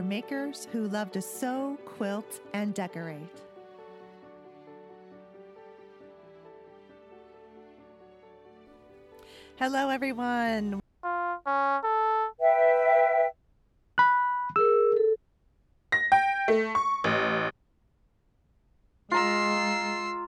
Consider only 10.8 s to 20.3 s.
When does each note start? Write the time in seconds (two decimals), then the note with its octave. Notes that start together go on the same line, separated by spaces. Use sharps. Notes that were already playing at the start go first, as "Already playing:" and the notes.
11.04 F4
11.47 C#4
11.84 A4
12.40 B4 E5 G5
13.98 B5 F#6
14.56 G#4 A#4 E6
14.97 A4
15.92 A#6
16.12 G5
16.48 A3
16.75 C#6
17.04 A1
19.11 G#3 F4 A#5 E6 C7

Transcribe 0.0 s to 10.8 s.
makers who love to sew, quilt, and decorate. Hello, everyone.